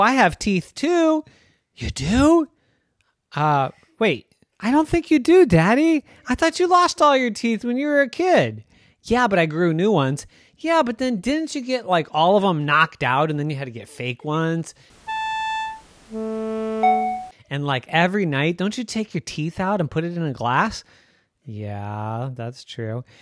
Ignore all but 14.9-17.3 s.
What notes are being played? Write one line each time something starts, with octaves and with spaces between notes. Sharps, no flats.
A5
A3
F#5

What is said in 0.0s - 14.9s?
I have teeth too. You do? Uh, wait, I don't think you do, daddy. I thought you lost all your teeth when you were a kid. Yeah, but I grew new ones. Yeah, but then didn't you get like all of them knocked out and then you had to get fake ones?